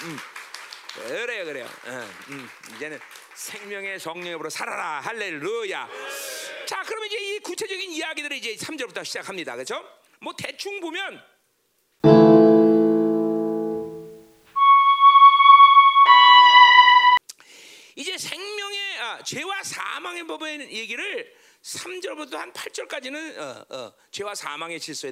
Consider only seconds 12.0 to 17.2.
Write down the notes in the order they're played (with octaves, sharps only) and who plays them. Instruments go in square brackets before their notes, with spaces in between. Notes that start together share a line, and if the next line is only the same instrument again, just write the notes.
[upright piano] E3 [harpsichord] A3 E4 F4
[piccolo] C#6
[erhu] B5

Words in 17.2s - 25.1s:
이제 생명의 아, 죄와 사망의 법의 얘기를 3절부터 한 8절까지는 어, 어, 죄와 사망의 질서에